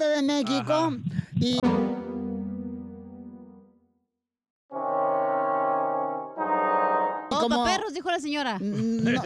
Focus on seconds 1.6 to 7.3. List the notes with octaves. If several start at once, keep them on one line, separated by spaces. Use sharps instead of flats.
F2 G3 A#3 B3
C3 D#3 C4 C#4
A1 G2 F#3 D#4 G#4 C5